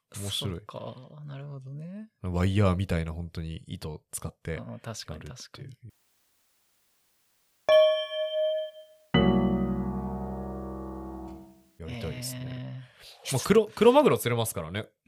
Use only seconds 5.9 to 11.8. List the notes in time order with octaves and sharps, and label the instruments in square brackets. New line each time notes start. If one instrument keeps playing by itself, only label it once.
[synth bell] D#5 G7
[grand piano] C2 F#3 A#3 D#6 B6 F#7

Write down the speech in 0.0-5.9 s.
面白いか。なるほどね。ワイヤーみたいな本当に糸使ってあ確かに確かに。